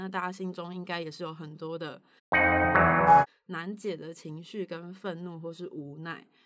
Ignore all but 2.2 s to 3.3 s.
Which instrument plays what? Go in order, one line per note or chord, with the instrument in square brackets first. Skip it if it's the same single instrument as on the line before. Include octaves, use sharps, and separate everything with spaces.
[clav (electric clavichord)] F2 D#4 F#5
E2 E3 F#3
[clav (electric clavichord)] C#3 [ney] G#5